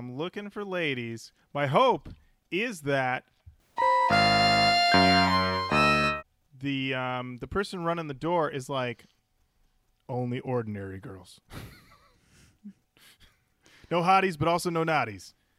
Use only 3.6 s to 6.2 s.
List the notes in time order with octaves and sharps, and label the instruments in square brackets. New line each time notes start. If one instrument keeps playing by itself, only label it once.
[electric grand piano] C5 A#5 [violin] B5
[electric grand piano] G#1 F6 [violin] F5 A6
[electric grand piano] F#2 G6
[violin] C6
[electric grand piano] D2 [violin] D#5 E6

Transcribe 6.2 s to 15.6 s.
the um the person running the door is like only ordinary girls. no hotties, but also no naughties.